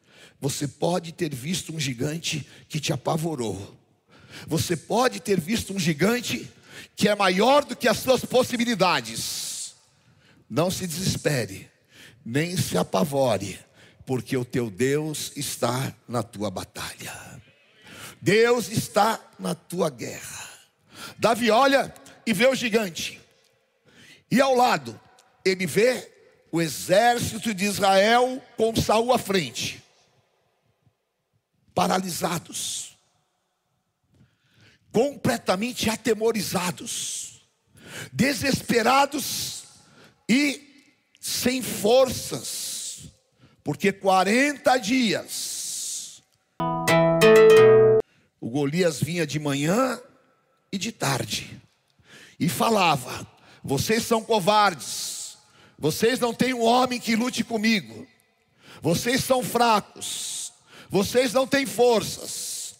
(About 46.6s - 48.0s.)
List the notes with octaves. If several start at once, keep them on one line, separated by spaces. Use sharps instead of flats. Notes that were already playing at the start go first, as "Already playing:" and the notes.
Already playing: E3 B3
E3 E5
A3 D#5
E5
D#5
B2